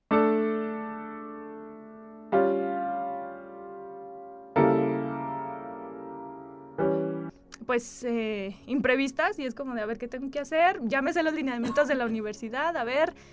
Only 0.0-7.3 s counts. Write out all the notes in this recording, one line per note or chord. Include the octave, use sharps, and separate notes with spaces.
A3 D4 A4
G3 C#4 F4
C#3 G3 A#3 E4 A4
E3 G3 C#4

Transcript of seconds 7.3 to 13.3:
pues eh, imprevistas y es como de a ver qué tengo que hacer, llámese los lineamientos de la universidad, a ver,